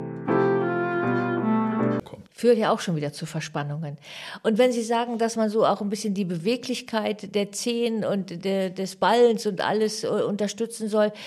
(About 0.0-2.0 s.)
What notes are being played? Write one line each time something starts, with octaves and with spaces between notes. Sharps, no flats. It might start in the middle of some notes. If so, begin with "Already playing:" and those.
Already playing: C3 E3 A3
C3 F3 A3 E4 G4 A4
F4
B2 G3 B3
A3
B2 G3 D4 A4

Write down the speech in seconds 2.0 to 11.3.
kommt. Führt ja auch schon wieder zu Verspannungen. Und wenn Sie sagen, dass man so auch ein bisschen die Beweglichkeit der Zehen und de, des Ballens und alles äh, unterstützen soll,